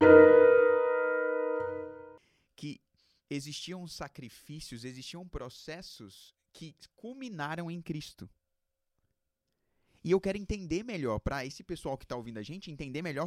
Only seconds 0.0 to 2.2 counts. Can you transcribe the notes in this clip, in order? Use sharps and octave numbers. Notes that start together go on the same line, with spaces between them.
D#4 A#4 B4